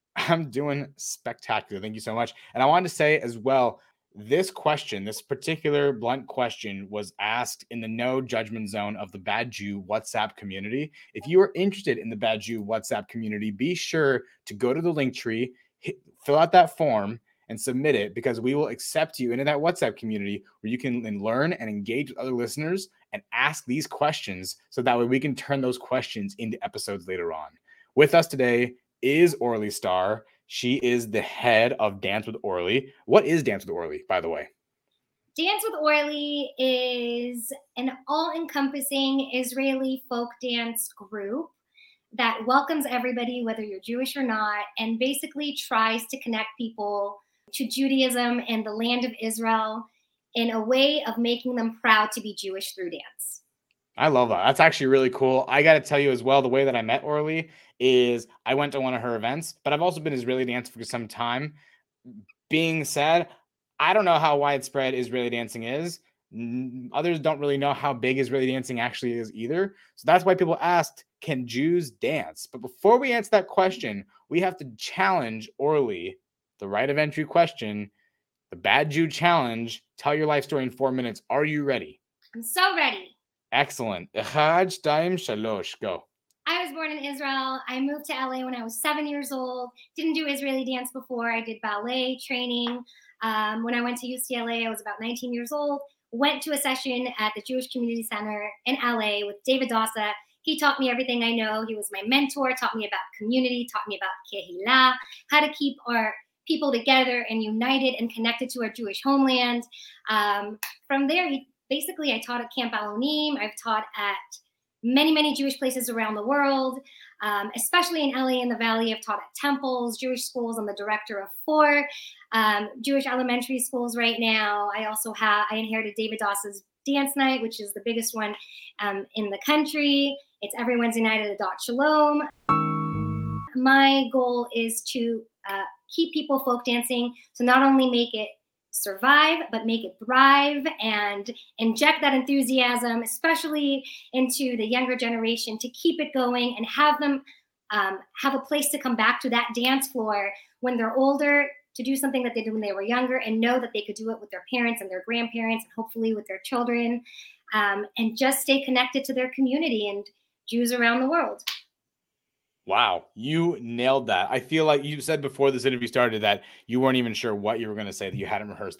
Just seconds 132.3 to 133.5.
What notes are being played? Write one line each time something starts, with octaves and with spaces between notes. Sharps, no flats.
D#3 G#3 C#4 C#6 E6
A1 G#2 D#3 A3